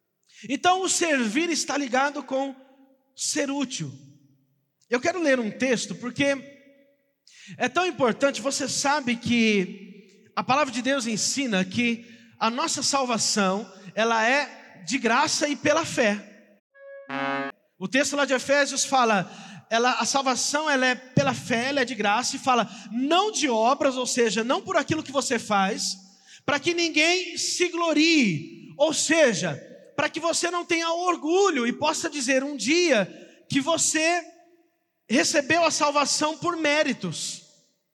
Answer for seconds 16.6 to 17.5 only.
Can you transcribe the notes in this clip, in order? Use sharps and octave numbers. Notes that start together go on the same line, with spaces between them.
C#5
C#3 C4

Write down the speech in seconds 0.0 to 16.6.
Então o servir está ligado com ser útil. Eu quero ler um texto porque é tão importante, você sabe que a palavra de Deus ensina que a nossa salvação, ela é de graça e pela fé.